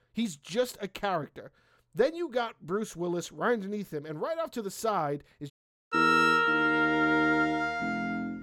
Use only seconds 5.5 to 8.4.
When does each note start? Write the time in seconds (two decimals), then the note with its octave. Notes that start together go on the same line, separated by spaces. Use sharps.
5.94 E2 A#4 E6
6.48 D#2 F5
7.81 F1